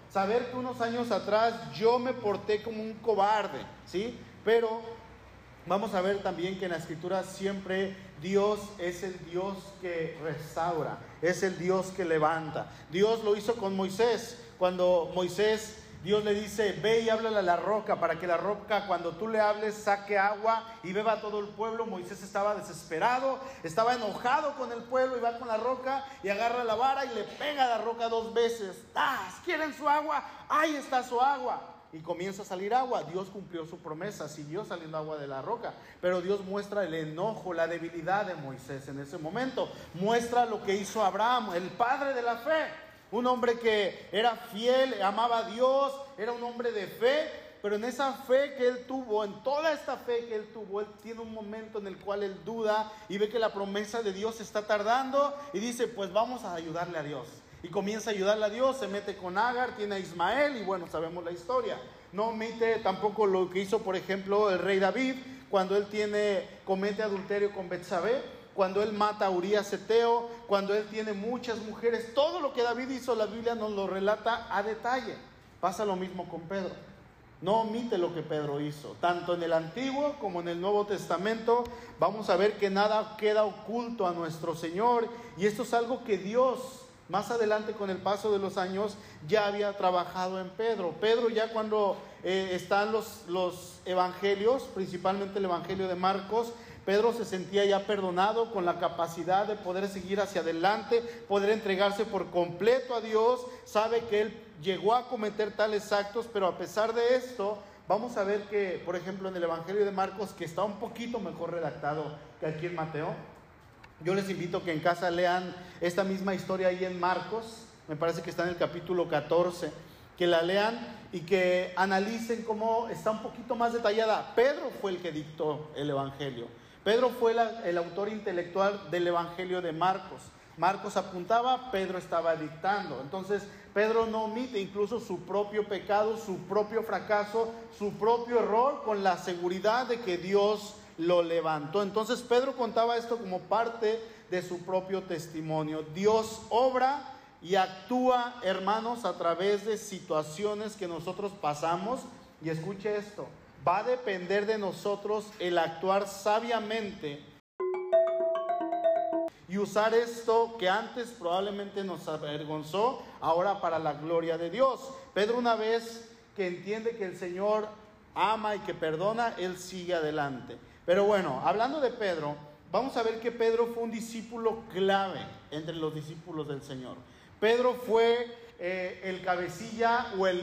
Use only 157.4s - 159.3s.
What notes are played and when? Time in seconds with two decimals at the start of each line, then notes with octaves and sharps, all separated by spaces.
157.60 F#4
157.74 G#5
157.93 E5
158.07 D#6
158.20 F4
158.35 C#6
158.49 F5
158.61 E4
158.72 F5
158.84 E5
158.96 F5
159.13 E4